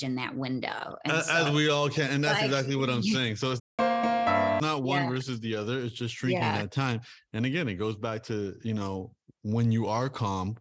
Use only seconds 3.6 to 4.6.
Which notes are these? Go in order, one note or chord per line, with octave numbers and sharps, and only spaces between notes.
A#3 C5
A#3
G2 E5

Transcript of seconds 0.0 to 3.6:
in that window. As, so, as, we all can, and that's like, exactly what I'm saying. So it's